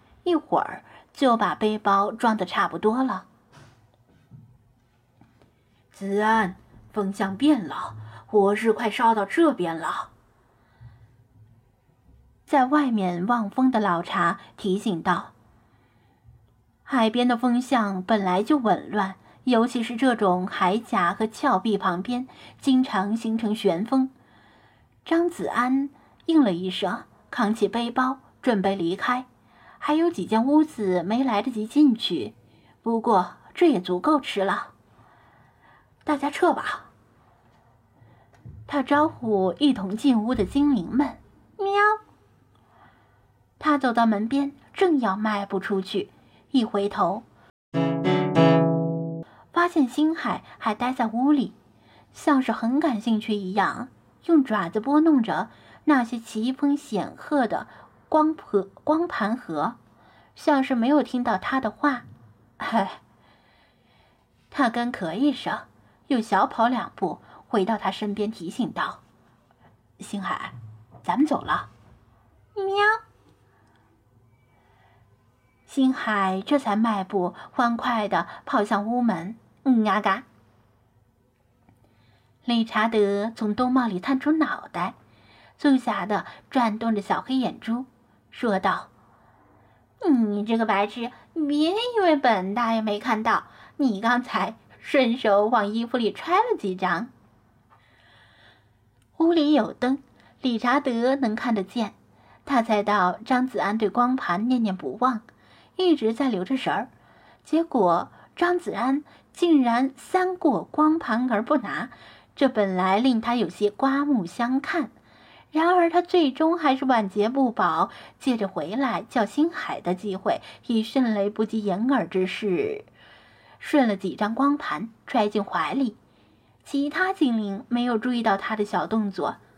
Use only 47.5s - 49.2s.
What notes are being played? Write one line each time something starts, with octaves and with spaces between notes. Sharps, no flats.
C#3 E3
D3 F#3
C#3 E3